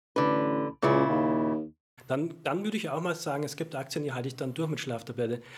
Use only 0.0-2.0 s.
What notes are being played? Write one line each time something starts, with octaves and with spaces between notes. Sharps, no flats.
A1 D3 B4
C#2 A#2 C#3 E4
D#2